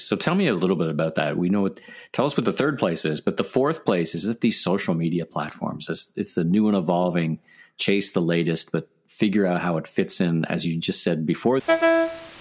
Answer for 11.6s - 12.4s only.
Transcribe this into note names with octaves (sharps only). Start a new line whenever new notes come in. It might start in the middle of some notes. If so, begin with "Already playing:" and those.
E4
E4